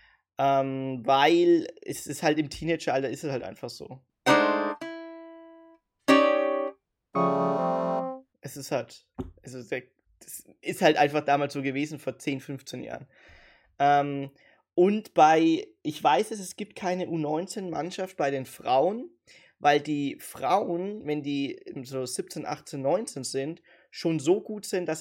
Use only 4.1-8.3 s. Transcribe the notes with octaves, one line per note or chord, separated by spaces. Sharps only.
G#3 A3 D4 D#4 C5 F#5
E4
C#4 D#4 G4 C#5 D5
C#3 F3 G3 A3 C#6 D#6
C4